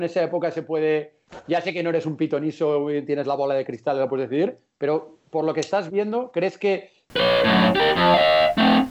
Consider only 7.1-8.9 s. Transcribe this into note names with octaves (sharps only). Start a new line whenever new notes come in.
B4 C#5
F#2 A2
G4 A#4
F2
D#5 F5
A3 C4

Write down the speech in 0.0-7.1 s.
En esa época se puede. Ya sé que no eres un pitoniso y tienes la bola de cristal, lo puedes decidir, pero por lo que estás viendo, ¿crees que